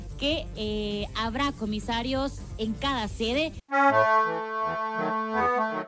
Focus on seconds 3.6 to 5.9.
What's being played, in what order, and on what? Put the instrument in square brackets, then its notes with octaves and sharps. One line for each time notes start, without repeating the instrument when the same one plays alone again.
[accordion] C#4
A2 A3
E3
E2
D#3 F#3
E2 B3
A3
D#3 F#3